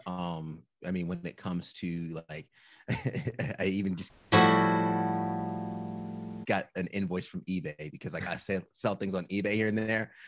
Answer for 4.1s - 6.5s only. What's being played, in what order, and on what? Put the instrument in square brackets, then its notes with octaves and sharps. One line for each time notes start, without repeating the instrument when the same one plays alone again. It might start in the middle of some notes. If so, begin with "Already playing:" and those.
[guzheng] A2 F3 G3 E4 F#4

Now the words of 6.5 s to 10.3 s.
got an invoice from eBay because like I sell sell things on eBay here and there,